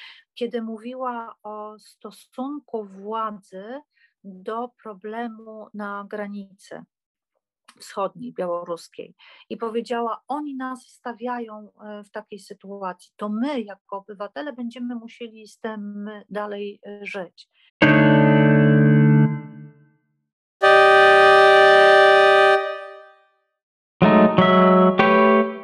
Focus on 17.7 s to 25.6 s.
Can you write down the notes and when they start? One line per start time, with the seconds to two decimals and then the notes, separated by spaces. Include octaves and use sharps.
17.82 D3 A3 D4 D#4 C#5
20.63 G4 D5 D#5
24.02 F#3 G#3 A3 D#4
24.38 F#3 G#3 E5
24.99 A3 G4 B4 C#5 G5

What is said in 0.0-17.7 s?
kiedy mówiła o stosunku władzy do problemu na granicy wschodniej, białoruskiej i powiedziała: Oni nas stawiają w takiej sytuacji, to my, jako obywatele, będziemy musieli z tym dalej żyć.